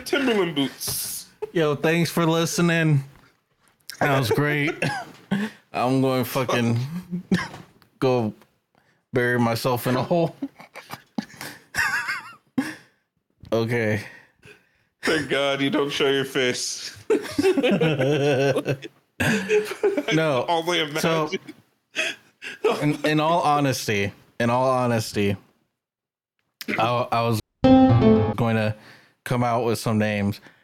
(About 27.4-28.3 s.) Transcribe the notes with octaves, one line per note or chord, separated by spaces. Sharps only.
C4
A#2
A3
G#2